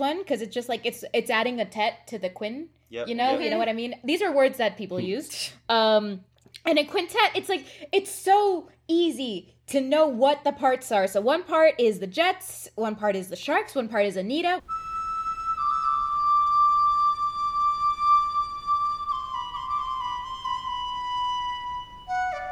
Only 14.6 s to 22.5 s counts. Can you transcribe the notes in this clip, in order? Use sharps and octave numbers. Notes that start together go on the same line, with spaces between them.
E6
D6
E6
D6
D6
C6
B5
D6
C6
D6
C6
B5
C6
B5
C6
B5
F#5
D5